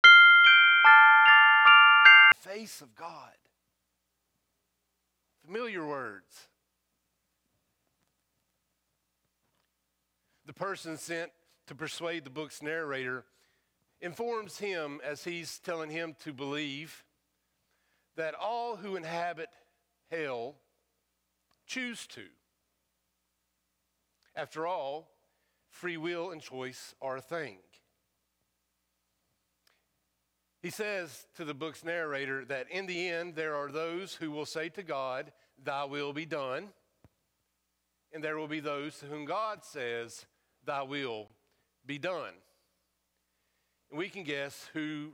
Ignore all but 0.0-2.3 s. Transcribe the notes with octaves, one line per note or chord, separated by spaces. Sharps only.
F6 C7 G7
G6 D7 G7
A5 D6 F6 A6 C7
D6 A6 C7 F7
D6 F6 D7 F7
G6 C7 F7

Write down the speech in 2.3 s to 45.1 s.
face of God. Familiar words. The person sent to persuade the book's narrator informs him as he's telling him to believe that all who inhabit hell choose to. After all, free will and choice are a thing. He says to the book's narrator that in the end, there are those who will say to God, Thy will be done. And there will be those to whom God says, thy will be done. And we can guess who